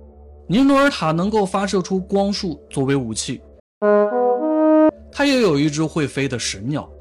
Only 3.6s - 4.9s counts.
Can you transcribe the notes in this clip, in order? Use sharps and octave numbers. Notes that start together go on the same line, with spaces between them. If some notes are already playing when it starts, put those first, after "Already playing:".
G#3
B3
D#4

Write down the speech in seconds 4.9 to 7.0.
他也有一只会飞的神鸟。